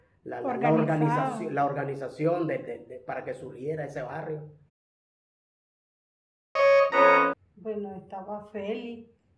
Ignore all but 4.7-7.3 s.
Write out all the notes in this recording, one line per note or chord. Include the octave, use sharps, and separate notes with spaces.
C#5 D#5
F2 B3 C#4 A#5